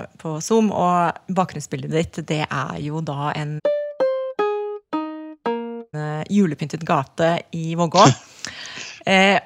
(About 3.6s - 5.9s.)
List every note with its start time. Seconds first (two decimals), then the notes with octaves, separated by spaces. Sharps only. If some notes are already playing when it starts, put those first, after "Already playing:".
3.65 D5
4.00 C5
4.39 G#4
4.93 D#4
5.46 A#3